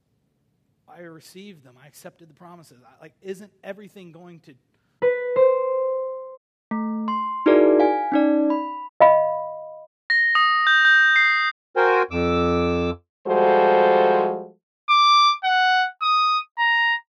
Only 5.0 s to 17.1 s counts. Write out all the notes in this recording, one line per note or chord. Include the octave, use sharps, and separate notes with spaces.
B4
C5
A3
C6
D#4 E4 F#4 G#4 A#4 D5
F5 G#5
C#4 D#4 D5
B5
D#5 F5 B5
A#6
D#6
G6
G6
C7
F#4 A#4 C5 G5 G#5
F2 D6 E6
F3 G3 G#3 F#4 A4 C5
D6
F#5
D#6
A#5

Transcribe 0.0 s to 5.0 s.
I received them. I accepted the promises. I, like, isn't everything going to